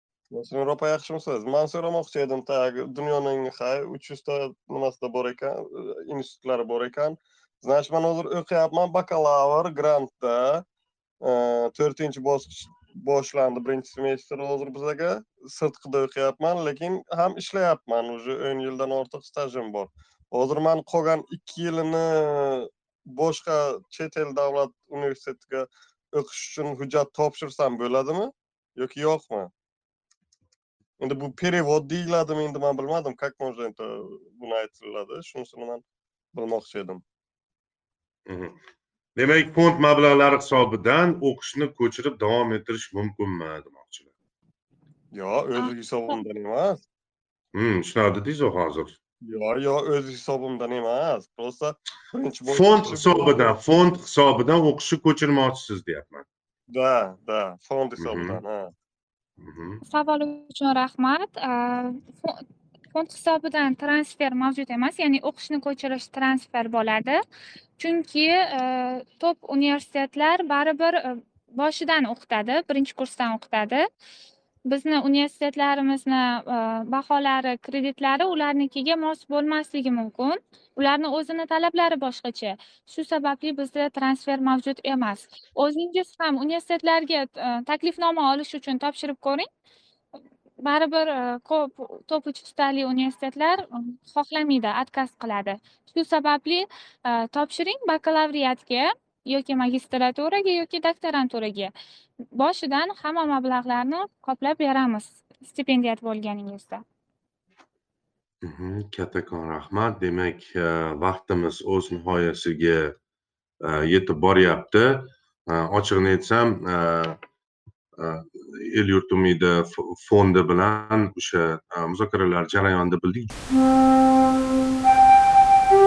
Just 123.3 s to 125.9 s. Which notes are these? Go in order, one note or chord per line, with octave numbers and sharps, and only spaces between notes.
C4
G5
G4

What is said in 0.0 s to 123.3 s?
Yevropa yaxshimisiz? mansur so'ramoqchi edim, tag dunyoning hay uch yuzta nimasida bor ekan, institutlari bor ekan. Значит, man hozir o'qiyapman bakalavr grantda. to'rtinchi bosqich boshlandi birinchi semestr hozir bizaga sirtqida o'qiyapman lekin ham ishlayapman уже o'n yildan ortiq stajim bor hozir man qolgan ikki yilini boshqa chet el davlat universitetiga o'qish uchun hujjat topshirsam bo'ladimi yoki yo'qmi endi bu перевод deyiladimi endi man bilmadim как можно это buni aytiladi shunisini man bilmoqchi edim. Demak, fond mablag'lari hisobidan o'qishni ko'chirib davom ettirish mumkinmi demoqchilar. yo o'z hisobimdan emas Hmm, shunaqa dedingiz-ku hozir. yo yo o'z hisobimdan emas просто birinchi Fond hisobidan, fond hisobidan o'qishni ko'chirmoqchisiz deyapman. da da fond hisobidan ha Mhmm. savol uchun rahmat. Fo- fond hisobidan transfer mavjud emas ya'ni o'qishni ko'chirish transfer bo'ladi. Chunki top universitetlar baribir boshidan o'qitadi birinchi kursdan o'qitadi. Bizni universitetlarimizni e, baholari kreditlari ularnikiga mos bo'lmasligi mumkin. Ularni o'zini talablari boshqacha. Shu sababli bizda transfer mavjud emas. O'zingiz ham universitetlarga e, taklifnoma olish uchun topshirib ko'ring. Baribir e, ko'p top uch universitetlar xohlamaydi отказ qiladi. Shu sababli topshiring bakalavriatga. Yoki magistraturaga yoki doktoranturaga. Boshidan hamma mablag'larni qoplab beramiz stipendiyat bo'lganingizda. Mhm, kattakon rahmat. Demak e, vaqtimiz o'z nihoyasiga e, yetib boryapti. E, ochig'ini aytsam el yurt umidi fondi bilan o'sha muzokaralar jarayonida bildik.